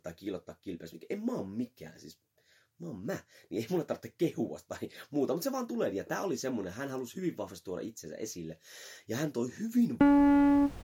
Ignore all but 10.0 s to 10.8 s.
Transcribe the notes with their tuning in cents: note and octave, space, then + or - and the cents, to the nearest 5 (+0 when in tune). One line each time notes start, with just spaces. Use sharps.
C#4 +45